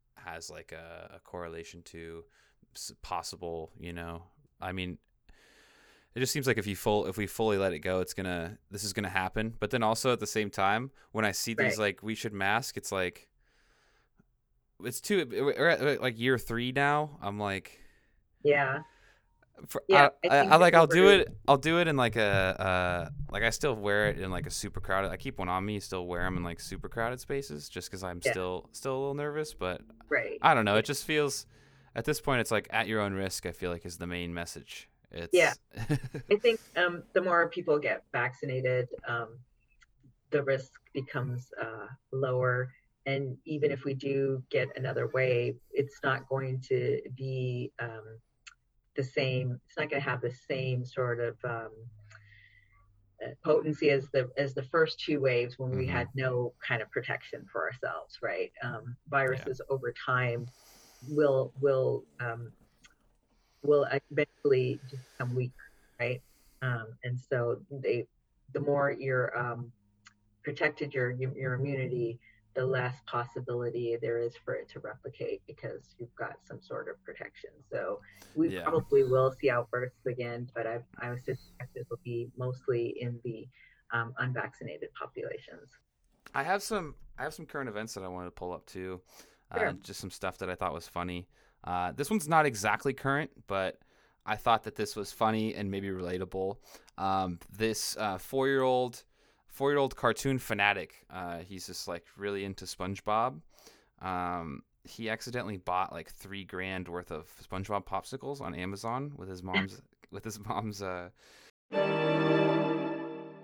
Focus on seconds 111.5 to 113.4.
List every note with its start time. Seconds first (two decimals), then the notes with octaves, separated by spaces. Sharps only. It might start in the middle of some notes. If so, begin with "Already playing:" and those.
111.72 D#3 G3 C#4 E4 D5 A5